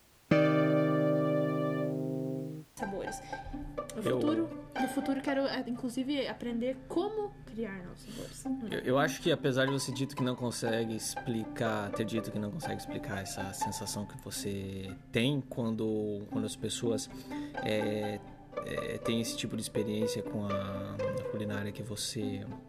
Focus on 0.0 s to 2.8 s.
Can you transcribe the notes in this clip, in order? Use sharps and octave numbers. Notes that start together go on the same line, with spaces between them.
C3 D#3 D5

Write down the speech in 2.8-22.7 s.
sabores. No Eu- futuro, no futuro quero, é, inclusive, aprender como criar novos sabores. Eu, eu acho que apesar de você dito que não consegue explicar, ter dito que não consegue explicar essa sensação que você tem quando, quando as pessoas é, é, têm esse tipo de experiência com a, a culinária que você